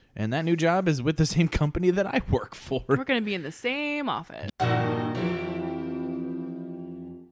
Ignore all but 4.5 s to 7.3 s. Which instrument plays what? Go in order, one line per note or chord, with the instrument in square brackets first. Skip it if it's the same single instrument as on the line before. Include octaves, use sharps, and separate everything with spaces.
[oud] G2 A#2 D#3 [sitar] D3 F#4 [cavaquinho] F#5
[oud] F2 E3 [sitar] F3 G4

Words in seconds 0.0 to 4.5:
and that new job is with the same company that I work for. We're gonna be in the same office.